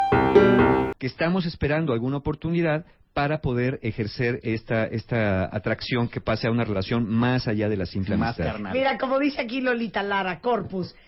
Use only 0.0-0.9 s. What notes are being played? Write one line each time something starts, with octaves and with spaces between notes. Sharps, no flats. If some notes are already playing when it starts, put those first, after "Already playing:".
Already playing: G5
C2
B2 G3
C2